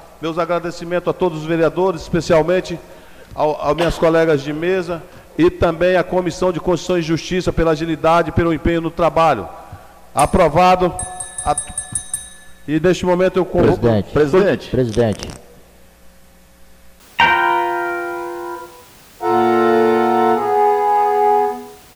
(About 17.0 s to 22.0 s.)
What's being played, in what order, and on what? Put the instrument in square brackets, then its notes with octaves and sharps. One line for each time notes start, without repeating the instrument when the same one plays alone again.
[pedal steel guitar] F4 B4 G5 A#5
[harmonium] A#2 F4 A4 F5 F#5 A#5
B3 G#4